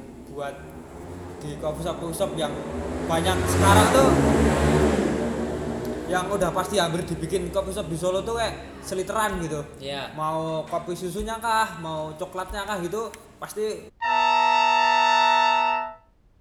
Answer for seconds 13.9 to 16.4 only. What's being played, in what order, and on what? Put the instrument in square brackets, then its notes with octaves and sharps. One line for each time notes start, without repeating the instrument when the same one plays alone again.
[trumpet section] B3 E5 A5 A#5